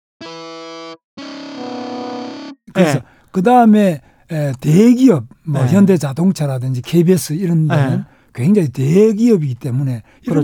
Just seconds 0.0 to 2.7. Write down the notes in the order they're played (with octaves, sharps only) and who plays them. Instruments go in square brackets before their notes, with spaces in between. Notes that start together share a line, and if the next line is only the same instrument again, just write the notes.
[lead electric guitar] E4 B4
C#4 D#4
[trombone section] A#2 B3